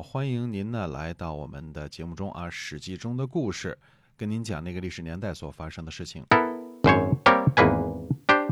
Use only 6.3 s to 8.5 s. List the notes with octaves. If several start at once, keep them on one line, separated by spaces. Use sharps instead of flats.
B3 E4 A4 A#4
G#1 F#2 C5 C#5
G3 A#3 C4 G4 A#4 C#5
G#1 E2 A#3 B4 G#5
D4 G4 C5